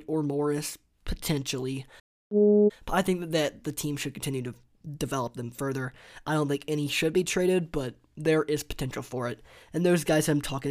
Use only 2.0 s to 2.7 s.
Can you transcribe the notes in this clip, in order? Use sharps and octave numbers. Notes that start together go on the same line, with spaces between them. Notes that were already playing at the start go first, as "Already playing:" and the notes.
G#3